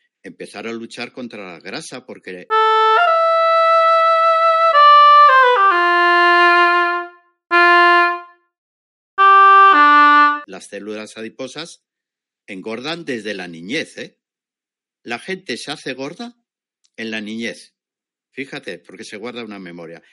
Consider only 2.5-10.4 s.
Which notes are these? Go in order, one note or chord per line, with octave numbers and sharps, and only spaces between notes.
A4
F5
E5
D5
C5
B4
G4
F4
F4
G4
D4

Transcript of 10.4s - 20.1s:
las células adiposas engordan desde la niñez. ¿eh? La gente se hace gorda en la niñez. Fíjate, porque se guarda una memoria.